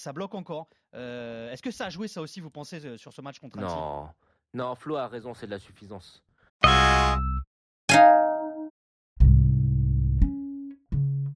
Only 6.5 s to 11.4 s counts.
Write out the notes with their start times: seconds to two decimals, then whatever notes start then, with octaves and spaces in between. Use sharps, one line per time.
6.64 C2 G#3 F4 F#4 D#5 G#5 E6
7.89 D#4 F5 G#5
9.20 C2 G#2
10.22 C#4
10.92 C#3